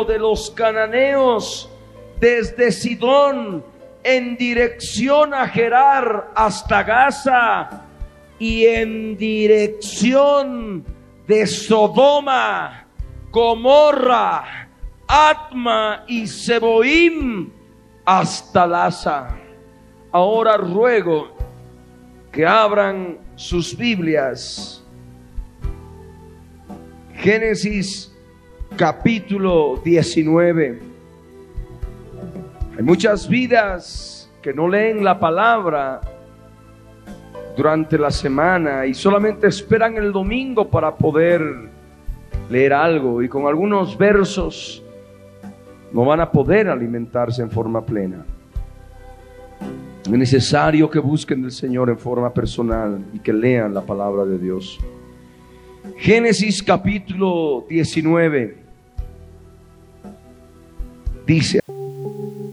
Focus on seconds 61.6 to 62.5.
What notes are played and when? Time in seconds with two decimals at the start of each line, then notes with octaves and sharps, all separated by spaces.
61.68 C#3 G4
61.87 C#3
62.05 G#3 G#4
62.24 G#3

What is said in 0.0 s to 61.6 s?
de los cananeos desde Sidón en dirección a Gerar hasta Gaza y en dirección de Sodoma, Gomorra, Atma y Seboim hasta Laza. Ahora ruego que abran sus Biblias. Génesis capítulo 19. Hay muchas vidas que no leen la palabra durante la semana y solamente esperan el domingo para poder leer algo y con algunos versos no van a poder alimentarse en forma plena. Es necesario que busquen del Señor en forma personal y que lean la palabra de Dios. Génesis capítulo 19 dice